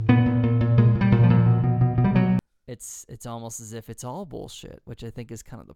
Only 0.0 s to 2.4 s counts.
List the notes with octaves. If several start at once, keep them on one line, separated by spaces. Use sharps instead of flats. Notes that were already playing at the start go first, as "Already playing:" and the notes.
Already playing: A2
A#2 B3
A#2
A#2
A#2
A#2 G#3
A#2
G3
A#2
F3
A#2
B2
B2
B2
B2
G3
B2 F#3